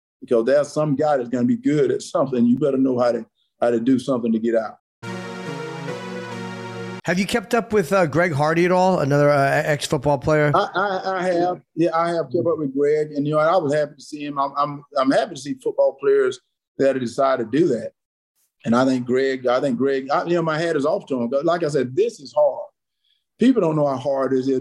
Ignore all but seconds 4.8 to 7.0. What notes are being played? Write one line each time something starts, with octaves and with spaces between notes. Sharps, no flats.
A#2 F#3 A#4
C#3 E3 A#4
A#2 F#3 B4
A#2 F#3 A#4